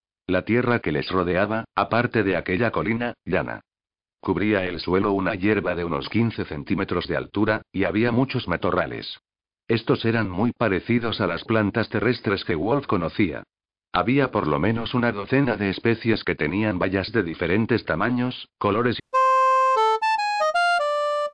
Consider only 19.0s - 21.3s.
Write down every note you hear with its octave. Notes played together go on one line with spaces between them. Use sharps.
C5
A4
A5
G#5
D#5
F5
D5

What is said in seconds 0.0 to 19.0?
La tierra que les rodeaba, aparte de aquella colina, llana. Cubría el suelo una hierba de unos 15 centímetros de altura, y había muchos matorrales. Estos eran muy parecidos a las plantas terrestres que Wolf conocía. Había por lo menos una docena de especies que tenían bayas de diferentes tamaños, colores